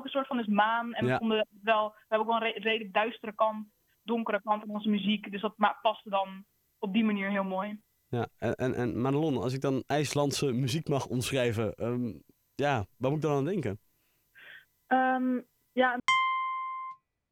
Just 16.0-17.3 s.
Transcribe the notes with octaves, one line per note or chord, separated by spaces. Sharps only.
C6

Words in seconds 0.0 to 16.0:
een soort van is maan. En Ja. we vonden het wel, we hebben ook wel een re- redelijk duistere kant, donkere kant van onze muziek. Dus dat paste dan op die manier heel mooi. ja. En, en, en Madelon, als ik dan IJslandse muziek mag omschrijven, ehm, ja, waar moet ik dan aan denken? Ehm, ja, een